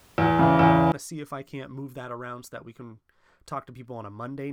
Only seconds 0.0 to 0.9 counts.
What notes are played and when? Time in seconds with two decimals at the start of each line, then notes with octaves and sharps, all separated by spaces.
0.18 E2
0.39 C#3 E3
0.59 E2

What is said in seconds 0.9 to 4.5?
to see if I can't move that around so that we can talk to people on a Monday